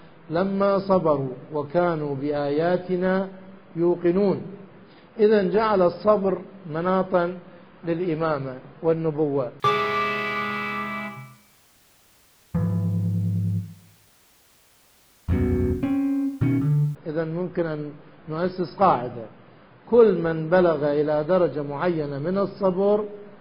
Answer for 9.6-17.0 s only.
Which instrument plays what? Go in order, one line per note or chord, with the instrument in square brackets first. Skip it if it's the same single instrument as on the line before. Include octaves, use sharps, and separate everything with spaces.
[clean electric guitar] C3 C#5 G#5 [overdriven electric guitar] G#3 E4 [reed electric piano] G#4 [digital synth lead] D6
[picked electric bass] G#2 C#3 E3 F3
E1 C2 F#2 B2
C4 C#4
B2 D#3 C#4
D3